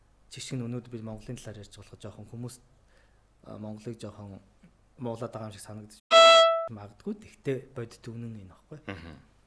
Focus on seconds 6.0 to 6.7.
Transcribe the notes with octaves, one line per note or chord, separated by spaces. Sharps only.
E5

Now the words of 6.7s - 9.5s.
магадгүй. Тэгтээ бодит үнэн энэ баггүй.